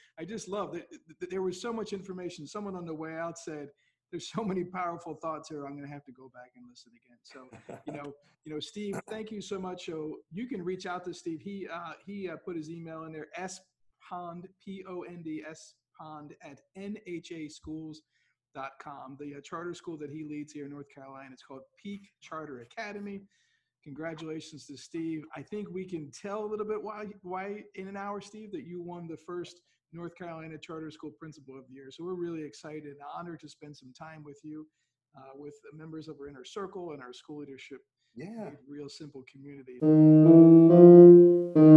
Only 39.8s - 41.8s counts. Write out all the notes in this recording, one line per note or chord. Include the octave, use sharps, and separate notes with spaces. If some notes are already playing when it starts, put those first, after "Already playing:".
D#3
E3
F3
D#3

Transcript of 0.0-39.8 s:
I just love that, that there was so much information. Someone on the way out said, there's so many powerful thoughts here. I'm going to have to go back and listen again. So, you know, you know, Steve, thank you so much. So you can reach out to Steve. He, uh, he uh, put his email in there, S Pond, P O N D S Pond at NHA schools dot com. The uh, charter school that he leads here in North Carolina, it's called Peak Charter Academy. Congratulations to Steve. I think we can tell a little bit why why in an hour, Steve, that you won the first North Carolina Charter School Principal of the Year. So we're really excited and honored to spend some time with you, uh, with the members of our inner circle and our school leadership. Yeah. Real simple community.